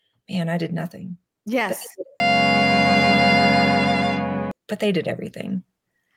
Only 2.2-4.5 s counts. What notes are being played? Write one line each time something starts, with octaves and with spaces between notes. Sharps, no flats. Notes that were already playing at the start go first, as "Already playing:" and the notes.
Already playing: F#2 C#3 G#3 B3 F5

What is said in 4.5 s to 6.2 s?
but they did everything.